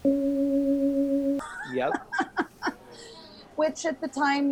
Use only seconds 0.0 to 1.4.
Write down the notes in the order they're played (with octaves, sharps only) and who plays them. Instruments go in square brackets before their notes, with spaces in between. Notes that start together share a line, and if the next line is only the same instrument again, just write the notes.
[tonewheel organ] C#4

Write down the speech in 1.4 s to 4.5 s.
Yep. Which at the time,